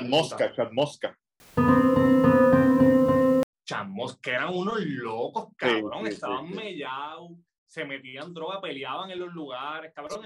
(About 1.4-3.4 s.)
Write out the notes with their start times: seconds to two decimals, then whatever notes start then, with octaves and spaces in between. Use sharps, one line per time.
1.57 B3
1.68 C4
1.96 C4
2.24 B3
2.52 C4
2.80 C4
3.08 C4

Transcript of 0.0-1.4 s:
Mosca, Chad Mosca.